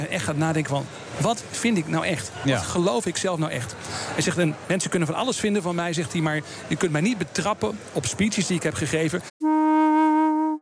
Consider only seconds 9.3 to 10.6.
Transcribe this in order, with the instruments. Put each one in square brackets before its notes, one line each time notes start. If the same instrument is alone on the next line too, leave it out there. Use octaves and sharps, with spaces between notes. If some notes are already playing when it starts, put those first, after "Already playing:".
[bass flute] D#4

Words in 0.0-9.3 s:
en echt gaat nadenken van, wat vind ik nou echt? Ja. Wat geloof ik zelf nou echt? Hij zegt, en mensen kunnen van alles vinden van mij, zegt maar je kunt mij niet betrappen op speeches die ik heb gegeven...